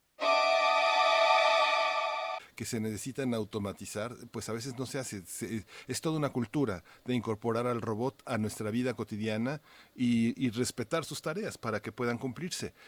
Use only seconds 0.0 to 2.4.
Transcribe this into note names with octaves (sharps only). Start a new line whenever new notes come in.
D#5 E5 F#5 A5 D6 D#6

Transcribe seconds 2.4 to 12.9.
que se necesitan automatizar, pues a veces no se hace, es toda una cultura de incorporar al robot a nuestra vida cotidiana y, y respetar sus tareas para que puedan cumplirse.